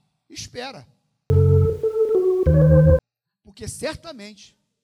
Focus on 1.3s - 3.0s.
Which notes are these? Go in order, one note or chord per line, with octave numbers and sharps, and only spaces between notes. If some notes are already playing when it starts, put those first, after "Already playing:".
Already playing: F#2 C#3 A4
A4
A4
F#4
D#2 D#3 C5
C#5
C5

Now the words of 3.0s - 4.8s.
porque certamente